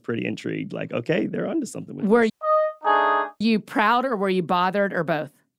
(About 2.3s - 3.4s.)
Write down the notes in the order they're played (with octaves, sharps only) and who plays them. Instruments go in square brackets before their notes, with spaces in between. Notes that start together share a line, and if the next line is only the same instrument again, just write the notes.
[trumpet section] D#5
A3 D4 D#4 G#4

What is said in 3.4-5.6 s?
you proud or were you bothered or both?